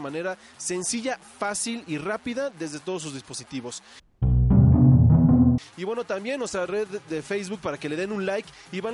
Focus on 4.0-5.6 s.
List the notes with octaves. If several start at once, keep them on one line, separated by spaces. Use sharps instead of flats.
B1
E2 A2 C3 G3
C3 B3 D4
E2 A#2
D#3 E3 B3
E2 B2 B3 C4